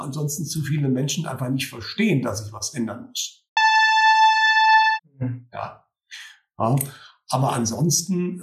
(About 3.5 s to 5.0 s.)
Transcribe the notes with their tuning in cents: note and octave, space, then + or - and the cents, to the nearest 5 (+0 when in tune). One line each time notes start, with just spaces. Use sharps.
A5 -5